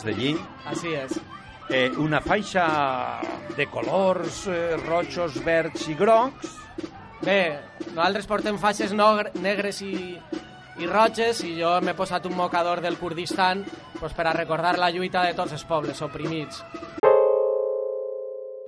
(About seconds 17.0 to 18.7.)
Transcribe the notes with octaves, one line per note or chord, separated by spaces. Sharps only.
G#4 A4 C5 C#5 D#5